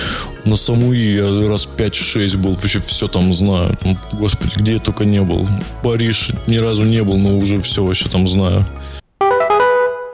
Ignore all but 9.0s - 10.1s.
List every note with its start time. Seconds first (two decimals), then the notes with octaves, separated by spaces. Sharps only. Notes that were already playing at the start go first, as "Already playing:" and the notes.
9.21 G4
9.31 B4
9.40 E5
9.50 G#4
9.60 B4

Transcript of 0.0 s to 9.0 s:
на Самуи я раз 5-6 был, вообще все там знаю. Там, господи, где я только не был. Париж ни разу не был, но уже все вообще там знаю.